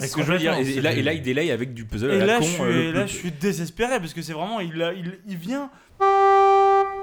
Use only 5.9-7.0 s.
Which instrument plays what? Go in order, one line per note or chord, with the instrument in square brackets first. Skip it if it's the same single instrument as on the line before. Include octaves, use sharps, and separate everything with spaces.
[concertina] G4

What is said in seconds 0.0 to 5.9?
c'est ce que je veux dire et, et là, c'est- et là il délaye avec du puzzle Et à la là, con, je suis, euh, et là, je suis désespéré parce que c'est vraiment, il, a- il, il vient,